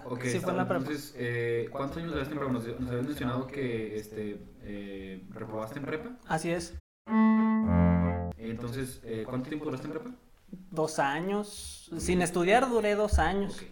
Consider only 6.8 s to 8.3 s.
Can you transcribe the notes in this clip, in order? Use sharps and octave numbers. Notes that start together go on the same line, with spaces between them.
A3
F2